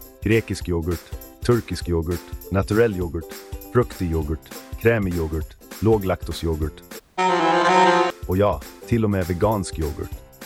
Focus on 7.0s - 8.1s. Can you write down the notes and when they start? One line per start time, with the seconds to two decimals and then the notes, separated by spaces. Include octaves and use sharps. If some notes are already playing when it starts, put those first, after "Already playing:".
7.18 F#3
7.29 F3
7.40 E3
7.52 F3
7.64 F3
7.69 F#3
7.86 F3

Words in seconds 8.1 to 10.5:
och ja, till och med vegansk yoghurt.